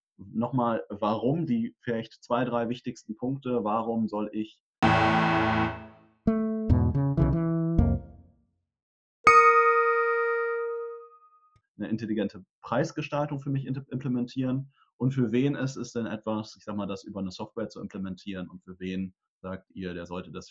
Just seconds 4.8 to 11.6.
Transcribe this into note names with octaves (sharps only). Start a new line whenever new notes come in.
A1 E2 A2
A3
E2 G#2 B2
C#3
B1 C#3 E3
E3
C2 F2 A#3
A#4 D#6 C#7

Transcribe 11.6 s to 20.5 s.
eine intelligente Preisgestaltung für mich implementieren und für wen ist es denn etwas, ich sag mal, das über eine Software zu implementieren und für wen sagt ihr, der sollte das